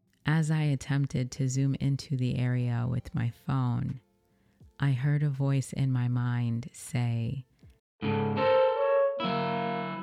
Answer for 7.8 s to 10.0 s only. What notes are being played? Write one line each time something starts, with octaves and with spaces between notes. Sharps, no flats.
G#2 C#3 A4
A4 A#4 C5 A5
C#5
F#3 A#3 E4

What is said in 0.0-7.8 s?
As I attempted to zoom into the area with my phone, I heard a voice in my mind say,